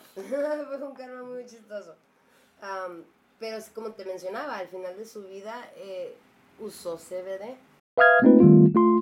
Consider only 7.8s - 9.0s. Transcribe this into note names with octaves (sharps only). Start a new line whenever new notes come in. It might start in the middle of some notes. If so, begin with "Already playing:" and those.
B4 E5 F5 D#6 F6 G#6
A3 A#3 C4 D#4 F4 B4
D#3 G3 A3 B3 F4
A3 F4 C6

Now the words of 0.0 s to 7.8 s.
fue un karma muy chistoso. Am, pero es como te mencionaba, al final de su vida eh, usó CBD.